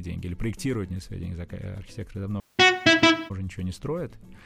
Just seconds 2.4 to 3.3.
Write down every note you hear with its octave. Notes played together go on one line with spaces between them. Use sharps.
F#4
E4
E4